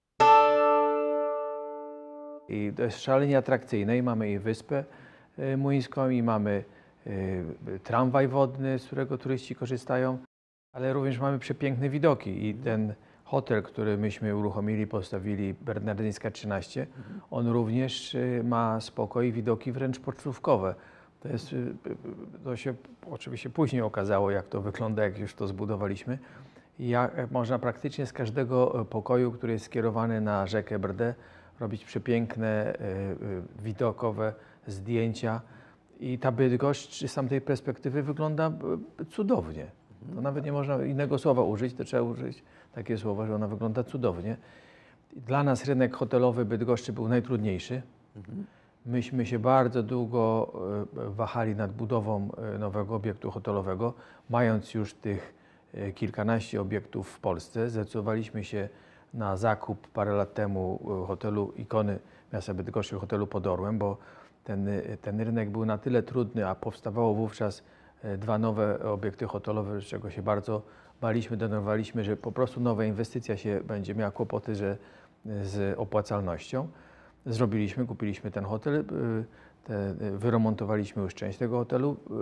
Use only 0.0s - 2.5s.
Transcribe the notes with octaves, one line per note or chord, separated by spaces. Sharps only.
D4 A4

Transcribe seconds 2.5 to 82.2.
I to jest szalenie atrakcyjne i mamy i wyspę y, młyńską i mamy tramwaj wodny, z którego turyści korzystają, ale również mamy przepiękne widoki i ten hotel, który myśmy uruchomili, postawili Bernardyńska 13, on również ma spokój, widoki wręcz pocztówkowe. To, jest, to się oczywiście później okazało, jak to wygląda, jak już to zbudowaliśmy. Jak można praktycznie z każdego e, pokoju, który jest skierowany na rzekę Brdę, robić przepiękne, y, y, widokowe zdjęcia. I ta Bydgoszcz z tamtej perspektywy wygląda cudownie. To nawet nie można innego słowa użyć, to trzeba użyć takie słowa, że ona wygląda cudownie. Dla nas rynek hotelowy Bydgoszczy był najtrudniejszy. Myśmy się bardzo długo e, wahali nad budową e, nowego obiektu hotelowego, mając już tych e, kilkanaście obiektów w Polsce. Zdecydowaliśmy się na zakup parę lat temu e, hotelu Ikony miasta Bydgoszczy, hotelu pod Orłem, bo ten, e, ten rynek był na tyle trudny, a powstawało wówczas e, dwa nowe obiekty hotelowe, z czego się bardzo baliśmy, denerwowaliśmy, że po prostu nowa inwestycja się będzie miała kłopoty że, z opłacalnością. Zrobiliśmy, kupiliśmy ten hotel, te, wyremontowaliśmy już część tego hotelu